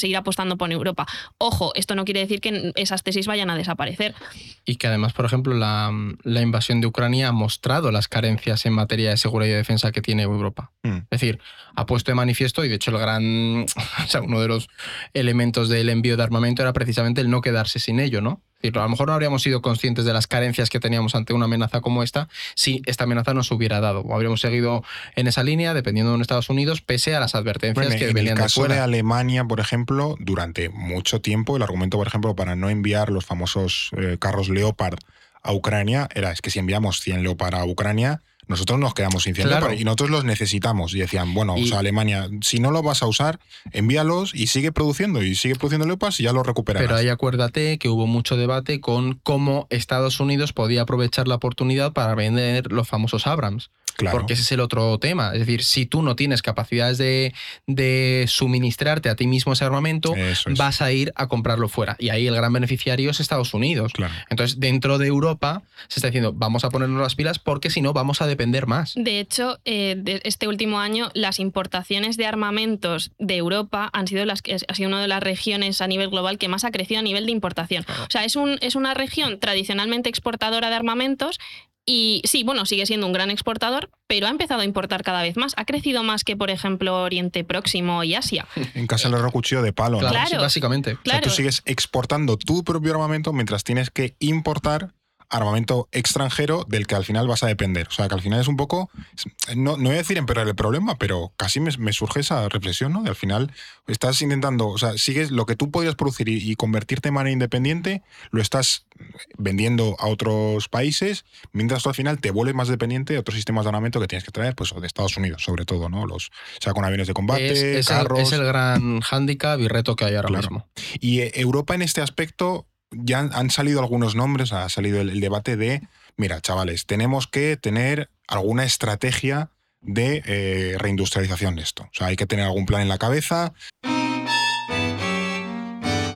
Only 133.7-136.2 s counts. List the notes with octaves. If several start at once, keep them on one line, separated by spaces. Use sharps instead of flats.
B2 C4 D#4
A5 A#5 G#6
E2 G2 B3 E4 A5
F#2 G3 G4 C#5 A5 E6
A#3
E2 G2 D3 F#5 G5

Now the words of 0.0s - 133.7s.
seguir apostando por Europa. Ojo, esto no quiere decir que esas tesis vayan a desaparecer. Y que además, por ejemplo, la, la invasión de Ucrania ha mostrado las carencias en materia de seguridad y defensa que tiene Europa. Mm. Es decir, ha puesto de manifiesto, y de hecho el gran, o sea, uno de los elementos del envío de armamento era precisamente el no quedarse sin ello, ¿no? A lo mejor no habríamos sido conscientes de las carencias que teníamos ante una amenaza como esta si esta amenaza no se hubiera dado. O habríamos seguido en esa línea, dependiendo de Estados Unidos, pese a las advertencias Bueno, que en el venían de caso de. Alemania, por ejemplo, durante mucho tiempo, el argumento, por ejemplo, para no enviar los famosos eh, carros Leopard a Ucrania era, es que si enviamos 100 Leopard a Ucrania, nosotros nos quedamos sin 100 Claro. Leopard y nosotros los necesitamos. Y decían, bueno, Y- o sea, Alemania, si no lo vas a usar, envíalos y sigue produciendo, y sigue produciendo Leopards y ya los recuperarás. Pero ahí acuérdate que hubo mucho debate con cómo Estados Unidos podía aprovechar la oportunidad para vender los famosos Abrams. Claro. Porque ese es el otro tema. Es decir, si tú no tienes capacidades de, de suministrarte a ti mismo ese armamento, es. vas a ir a comprarlo fuera. Y ahí el gran beneficiario es Estados Unidos. Claro. Entonces, dentro de Europa se está diciendo, vamos a ponernos las pilas porque si no, vamos a depender más. De hecho, eh, de este último año, las importaciones de armamentos de Europa han sido las que ha sido una de las regiones a nivel global que más ha crecido a nivel de importación. O sea, es, un, es una región tradicionalmente exportadora de armamentos. Y sí, bueno, sigue siendo un gran exportador, pero ha empezado a importar cada vez más. Ha crecido más que, por ejemplo, Oriente Próximo y Asia. En casa le cuchillo de palo. ¿no? Claro, Claro. sí, básicamente. O sea, Claro. tú sigues exportando tu propio armamento mientras tienes que importar armamento extranjero del que al final vas a depender. O sea, que al final es un poco, no, no voy a decir empeorar el problema, pero casi me, me surge esa reflexión, ¿no? De al final estás intentando, o sea, sigues lo que tú podrías producir y, y convertirte de manera independiente, lo estás vendiendo a otros países, mientras tú al final te vuelves más dependiente de otros sistemas de armamento que tienes que traer, pues de Estados Unidos, sobre todo, ¿no? Los, o sea, con aviones de combate, Es, es el, carros. es el gran hándicap y reto que hay ahora Claro. mismo. Y eh, Europa en este aspecto ya han, salido algunos nombres, ha salido el debate de, mira, chavales, tenemos que tener alguna estrategia de eh, reindustrialización de esto. O sea, hay que tener algún plan en la cabeza,